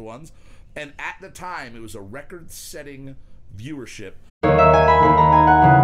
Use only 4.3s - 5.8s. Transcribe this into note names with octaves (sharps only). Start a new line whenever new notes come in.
D#2 D#3 C#5
E5
G#5
B5
D#2 D#3 B5
A#5
G#5
F#5
C#3 E3